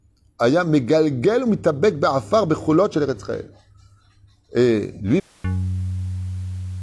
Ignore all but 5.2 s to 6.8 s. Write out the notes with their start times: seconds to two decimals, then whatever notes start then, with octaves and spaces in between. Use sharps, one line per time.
5.44 F#2